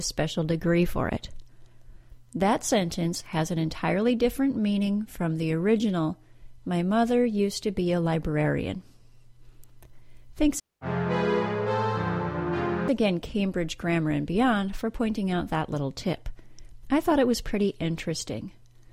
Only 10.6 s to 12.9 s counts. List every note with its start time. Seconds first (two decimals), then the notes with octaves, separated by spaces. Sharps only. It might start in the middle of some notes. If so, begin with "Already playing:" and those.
10.81 F2 C3 F3 G#3
11.09 G#4 B4
11.37 A2 G#3
11.66 A4 C5
11.94 E2 D3 F3
12.51 F2 C3 F3 G#3 F4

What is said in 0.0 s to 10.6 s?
special degree for it. That sentence has an entirely different meaning from the original my mother used to be a librarian. Thanks